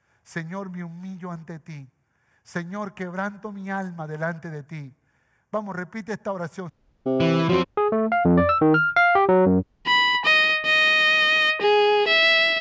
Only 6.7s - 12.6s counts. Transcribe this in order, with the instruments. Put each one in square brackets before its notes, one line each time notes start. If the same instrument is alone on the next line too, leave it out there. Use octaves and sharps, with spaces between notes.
[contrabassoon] C3
[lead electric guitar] E3
[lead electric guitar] F3 C4 [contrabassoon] F#3
[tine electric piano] G#4
A3
F5
F2
D5
E6
D#3
F6
F5
G4
F#3
F#2
[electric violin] B5
D#5
D#5
G#4
E5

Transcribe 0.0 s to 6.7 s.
Señor, me humillo ante ti. Señor, quebranto mi alma delante de ti. Vamos, repite esta oración.